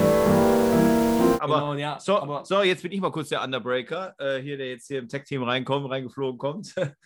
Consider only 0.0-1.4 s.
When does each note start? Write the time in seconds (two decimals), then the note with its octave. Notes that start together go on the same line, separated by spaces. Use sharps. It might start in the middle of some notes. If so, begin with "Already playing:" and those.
Already playing: G2 E3 A3 D4
0.26 G2 E3 G3 A#3
0.72 E3 A#3 E4
1.19 F3 C4 F4 A#4